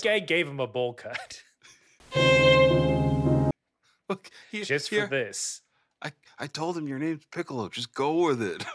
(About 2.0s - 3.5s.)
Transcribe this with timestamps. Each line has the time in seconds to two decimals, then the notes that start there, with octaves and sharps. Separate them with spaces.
2.14 D#2 C#3 G#3 C4 D#4 C5
2.70 D#2 C#3 G#3 C4 D#4
3.25 C#3 G#3 C4 D#4